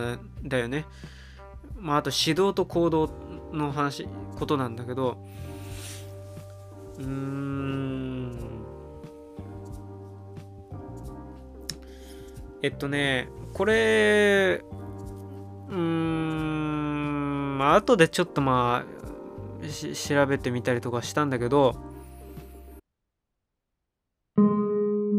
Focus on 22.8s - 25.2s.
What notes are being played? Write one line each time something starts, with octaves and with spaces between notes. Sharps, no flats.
G#3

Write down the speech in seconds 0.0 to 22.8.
だよね。まああと指導と行動の話ことなんだけど。うーん。えっとね、これ、うーん、まあ後でちょっとまあ調べてみたりとかしたんだけど